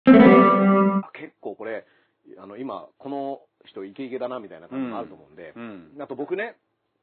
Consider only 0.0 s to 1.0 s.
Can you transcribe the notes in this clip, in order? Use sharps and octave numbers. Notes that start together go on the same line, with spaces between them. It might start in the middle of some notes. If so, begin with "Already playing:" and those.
C4
A3
B3
G3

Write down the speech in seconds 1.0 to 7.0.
あ結構これあの今この人イケイケだなみたいな感じもあると思うんで、うん。あと僕ね